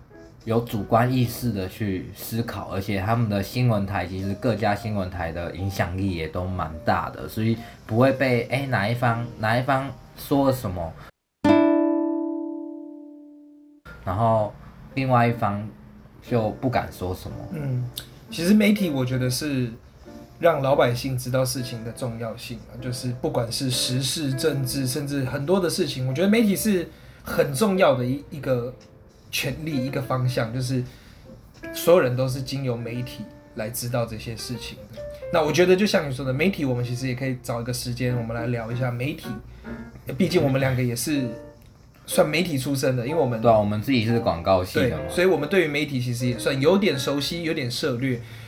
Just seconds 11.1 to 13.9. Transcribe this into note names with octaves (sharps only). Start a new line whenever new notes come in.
D4 E4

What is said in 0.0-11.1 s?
有主观意识的去思考，而且他们的新闻台其实各家新闻台的影响力也都蛮大的，所以不会被哎、哪一方哪一方说了什么，